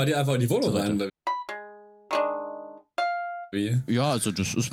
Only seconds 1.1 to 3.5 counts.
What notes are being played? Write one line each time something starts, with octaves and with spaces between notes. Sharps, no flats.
B5
G#3
D#3 G#3 D4
F5